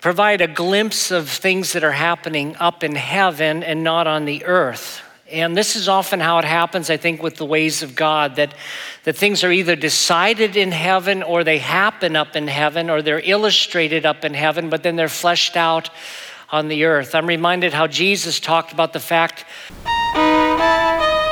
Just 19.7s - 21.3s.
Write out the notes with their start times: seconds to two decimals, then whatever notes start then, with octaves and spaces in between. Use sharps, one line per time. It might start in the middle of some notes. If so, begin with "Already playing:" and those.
19.86 A#5
20.14 D#4 B4
20.58 E4 A5
20.99 D#5